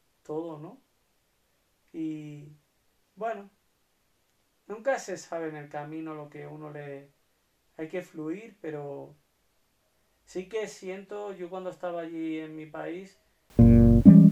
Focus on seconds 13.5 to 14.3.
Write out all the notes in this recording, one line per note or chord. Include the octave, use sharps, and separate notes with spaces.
F#1 A#2
E3 G3 G#3 C#4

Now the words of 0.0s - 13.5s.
todo, ¿no? Y bueno, nunca se sabe en el camino lo que uno le... Hay que fluir, pero sí que siento, yo cuando estaba allí en mi país,